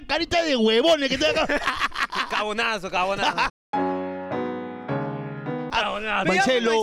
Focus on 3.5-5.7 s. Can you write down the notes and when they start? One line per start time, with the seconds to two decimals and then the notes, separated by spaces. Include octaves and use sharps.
3.73 F#2 F#3 C#4 G#5
4.31 G#2 F#3 B3
4.88 D#2 C#3 G#3 C#5
5.46 D#3 B3